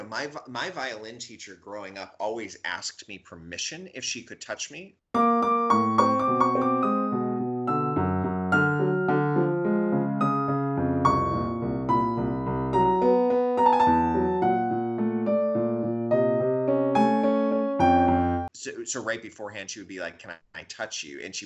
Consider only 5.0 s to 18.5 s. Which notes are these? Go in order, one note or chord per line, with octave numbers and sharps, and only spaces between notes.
A#3 D6
A#3 D6
A2 C#6
C4 C#6
D6
B2
C#6
C4
D6
G#3 D#6
B2
B2
D3 E6
F#2
F#2
D3 F6
F#3
D3
F3
G#3
C#3
C#3 D#6
C#3
F2
C2 C#6
A#2
C2
A#2 B5
C2
C2
F#3 A#5
B3
B3
B3 A#5
A5
G#5
A5
E2
F#3
A#2 F#5
A#2
A3
A3 D5
A#2
A#2
C3 D#5
C3
C#4
A3 G#5
C#4
C#4
F2 G5
F2